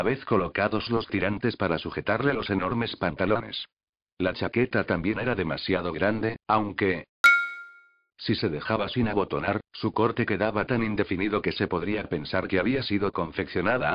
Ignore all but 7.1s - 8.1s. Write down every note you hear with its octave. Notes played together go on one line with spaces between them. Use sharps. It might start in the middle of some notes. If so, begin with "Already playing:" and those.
F6 C#7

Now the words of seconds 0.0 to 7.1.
vez colocados los tirantes para sujetarle los enormes pantalones. La chaqueta también era demasiado grande, aunque,